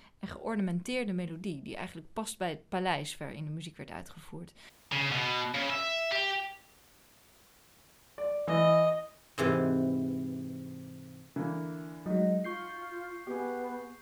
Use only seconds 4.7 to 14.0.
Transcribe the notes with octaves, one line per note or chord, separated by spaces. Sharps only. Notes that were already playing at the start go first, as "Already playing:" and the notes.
C#3
B2
C#3
E5
G4
D5
E3 D#5
G#2 C3 E3
D3 E3 A#3
F#3 G#3 D#4 F#4 D#5
F4 C#6 G6 C7
B3 G4 G#4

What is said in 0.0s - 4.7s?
en geornamenteerde melodie. Die eigenlijk past bij het paleis waarin de muziek werd uitgevoerd.